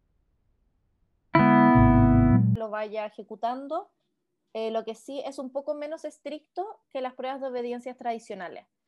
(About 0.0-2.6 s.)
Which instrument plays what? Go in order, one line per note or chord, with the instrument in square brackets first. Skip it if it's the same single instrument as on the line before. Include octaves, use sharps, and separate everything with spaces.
[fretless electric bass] D3 G#3 [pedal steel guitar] B3 E4
[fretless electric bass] G#1 A2 C3
A#2 F#3 G#3